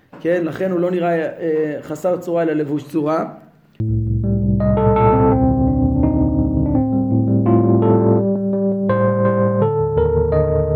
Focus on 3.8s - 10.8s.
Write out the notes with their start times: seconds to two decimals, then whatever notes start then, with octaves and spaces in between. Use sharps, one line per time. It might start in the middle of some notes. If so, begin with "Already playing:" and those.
Already playing: A2
3.89 C2
4.07 C2
4.24 G3
4.42 C2
4.60 C2 D#5
4.77 A#2 A4
4.96 A#2 A4
5.13 C2 C4
5.31 D#2 C4
5.49 D3
5.67 D#2 D4
5.85 D#2
5.95 D4
6.02 D#2 D#4
6.21 D3
6.38 G3
6.56 D3
6.66 D4
6.75 A2 C4
6.93 G3
7.11 A2
7.28 G3
7.46 A2 F4
7.64 G3
7.82 G3 A4
8.01 G3
8.18 G3
8.36 G3
8.53 G3
8.72 G3
8.89 A2 C5
9.08 G3
9.25 G3 C5
9.44 A2
9.61 D3 A4
9.78 D#2
9.96 D#2 A#4
10.15 D#2
10.32 D3 D#5
10.50 D3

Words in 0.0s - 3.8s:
כן? לכן הוא לא נראה אה, חסר צורה אלא לבוש צורה.